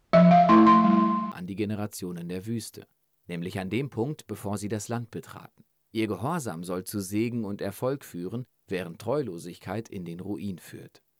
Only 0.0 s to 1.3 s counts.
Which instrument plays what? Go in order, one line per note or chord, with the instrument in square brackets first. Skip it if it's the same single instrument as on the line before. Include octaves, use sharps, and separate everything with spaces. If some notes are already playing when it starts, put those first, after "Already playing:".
[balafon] F3 E5
F5
A3 E4 C6
C6
G3